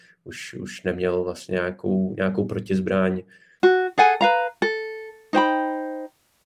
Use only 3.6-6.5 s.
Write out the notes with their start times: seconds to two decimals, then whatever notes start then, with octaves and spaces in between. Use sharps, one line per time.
3.63 F#4
3.98 G#4 A4 F#5 G#5
4.21 B4 F5 A#5
4.62 A4
5.33 D#4 C5 G5 B5